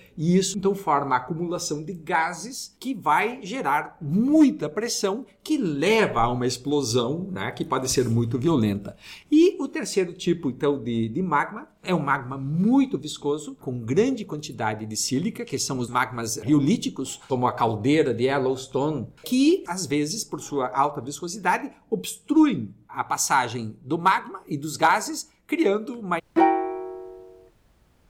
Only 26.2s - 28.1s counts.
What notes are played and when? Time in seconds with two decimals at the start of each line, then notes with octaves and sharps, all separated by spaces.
26.36 E4 F#4 A#4 G5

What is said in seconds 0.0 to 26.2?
E isso então forma a acumulação de gases que vai gerar muita pressão que leva a uma explosão, né, que pode ser muito violenta. E o terceiro tipo então de, de magma é um magma muito viscoso, com grande quantidade de sílica, que são os magmas riolíticos, como a caldeira de Yellowstone, que às vezes, por sua alta viscosidade, obstruem a passagem do magma e dos gases criando uma